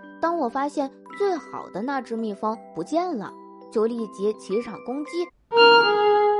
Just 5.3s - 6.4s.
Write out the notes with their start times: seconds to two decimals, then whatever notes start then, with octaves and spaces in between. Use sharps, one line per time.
5.53 A#4 F6
5.84 G#4